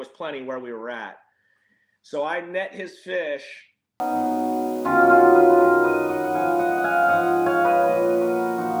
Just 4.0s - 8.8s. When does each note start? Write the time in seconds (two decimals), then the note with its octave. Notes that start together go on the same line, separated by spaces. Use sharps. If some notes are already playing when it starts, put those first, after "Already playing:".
Already playing: B3 C#4 D#4
4.11 G#2 F#3
4.84 F#2 D#3 F#3 C#4 F4
5.00 F#4
5.10 F4 G#4
5.35 G#4 B4
5.49 B4
5.59 F#2 D#3 F#3 A#4 C#5
5.84 B4 D#5
6.09 D#5 F#5
6.24 F#5
6.34 G#2 F3 F5 G#5
6.59 D#5 F#5
6.78 F#5
6.84 F5 G#5
7.03 F5
7.08 G#2 F3 D#5 F#5
7.46 C#5 F5
7.65 B4 D#5
7.84 A#2 F3 B4 D#5
8.21 F#4 A#4
8.58 A#2 F3 D#4 F#4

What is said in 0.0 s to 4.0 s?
was plenty where we were at. So I net his fish.